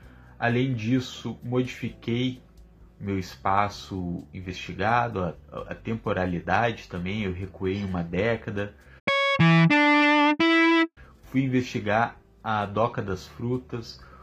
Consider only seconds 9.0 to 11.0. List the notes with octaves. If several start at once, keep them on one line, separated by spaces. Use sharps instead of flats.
C#5
E3
D4
E4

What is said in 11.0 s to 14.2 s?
fui investigar a Doca das Frutas,